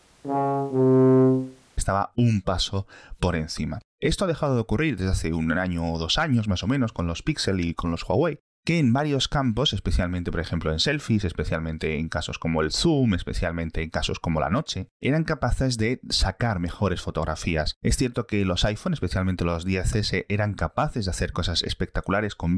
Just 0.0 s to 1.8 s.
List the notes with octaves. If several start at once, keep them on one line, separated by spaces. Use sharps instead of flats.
C#3
C3